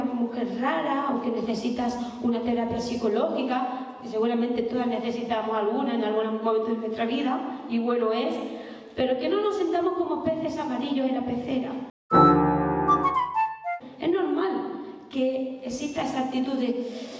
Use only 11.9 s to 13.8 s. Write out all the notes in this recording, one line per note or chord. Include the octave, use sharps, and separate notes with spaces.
D#2 D3 F3 A#3 E6
D6
C#6
C6
B5
A5
F5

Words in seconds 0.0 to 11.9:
mujer rara o que necesitas una terapia psicológica, que seguramente todas necesitamos alguna en algún momento de nuestra vida, y bueno es, pero que no nos sentamos como peces amarillos en la pecera.